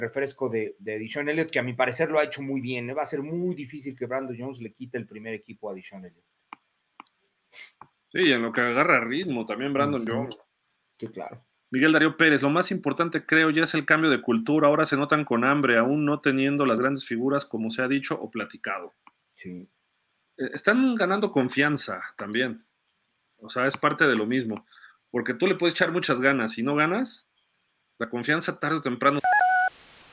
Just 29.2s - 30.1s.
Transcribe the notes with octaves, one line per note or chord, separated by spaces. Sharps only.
F#5
G#5
F#5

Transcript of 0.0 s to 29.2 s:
refresco de, de Dishon Elliott, que a mi parecer lo ha hecho muy bien. Va a ser muy difícil que Brandon Jones le quite el primer equipo a Dishon Elliott. Sí, en lo que agarra ritmo también Brandon Jones. Sí, claro. Miguel Darío Pérez, lo más importante creo ya es el cambio de cultura. Ahora se notan con hambre, aún no teniendo las grandes figuras como se ha dicho o platicado. Sí. Eh, están ganando confianza también. O sea, es parte de lo mismo. Porque tú le puedes echar muchas ganas. Si no ganas, la confianza tarde o temprano